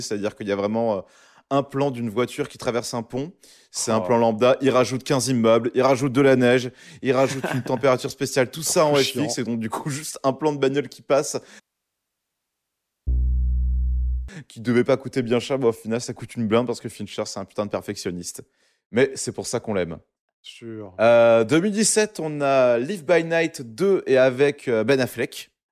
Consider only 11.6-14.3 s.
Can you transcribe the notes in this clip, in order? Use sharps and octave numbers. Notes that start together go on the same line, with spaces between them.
B1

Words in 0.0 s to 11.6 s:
C'est-à-dire qu'il y a vraiment euh, un plan d'une voiture qui traverse un pont. C'est un Oh. plan lambda. Il rajoute 15 immeubles, il rajoute de la neige, il rajoute une température spéciale. Tout ça en Chiant. FX. Et donc, du coup, juste un plan de bagnole qui passe,